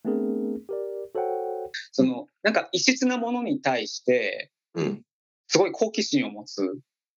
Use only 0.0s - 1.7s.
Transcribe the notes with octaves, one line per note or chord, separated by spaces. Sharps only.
A3 B3 C4 D4 G#4 A#4
G4 A#4 D5
F#4 A4 C5 C#5 F#5 G5